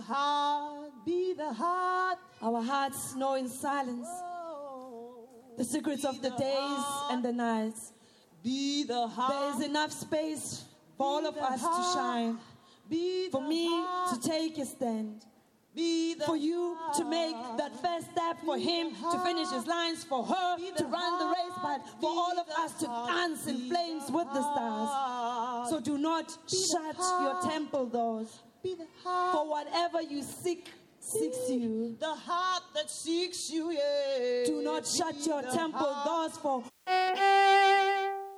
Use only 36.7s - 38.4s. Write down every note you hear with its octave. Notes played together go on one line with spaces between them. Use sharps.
F#4
G4